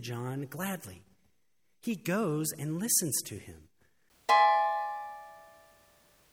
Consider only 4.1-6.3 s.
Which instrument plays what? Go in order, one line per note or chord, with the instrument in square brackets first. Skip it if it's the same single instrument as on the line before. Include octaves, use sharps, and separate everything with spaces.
[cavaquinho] D5 E5 G#5 C6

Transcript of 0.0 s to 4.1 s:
John gladly. He goes and listens to him,